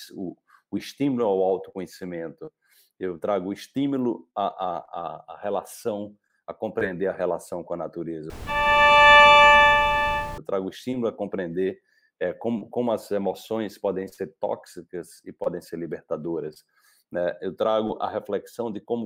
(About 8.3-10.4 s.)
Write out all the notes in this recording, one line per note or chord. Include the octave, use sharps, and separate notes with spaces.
D5 A5